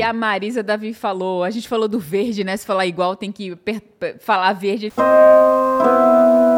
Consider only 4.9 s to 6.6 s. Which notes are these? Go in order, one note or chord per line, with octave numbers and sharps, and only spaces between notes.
C4 C5 D#5
B3 E4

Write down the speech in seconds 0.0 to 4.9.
a Marisa Davi falou, a gente falou do verde, né? Se falar igual tem que per- per- falar verde.